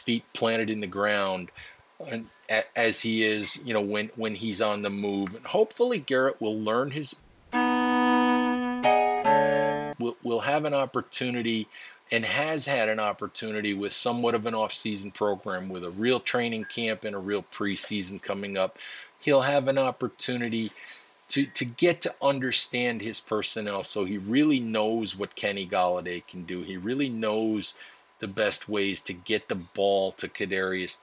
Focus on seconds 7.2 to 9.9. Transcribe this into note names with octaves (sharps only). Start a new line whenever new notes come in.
B3 D#4
G#4 D#5 F#5 G#5 A#5
D3 A3 C#5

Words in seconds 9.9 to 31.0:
will, will have an opportunity and has had an opportunity with somewhat of an off-season program with a real training camp and a real preseason coming up. He'll have an opportunity to, to get to understand his personnel so he really knows what Kenny Golladay can do. He really knows the best ways to get the ball to Kadarius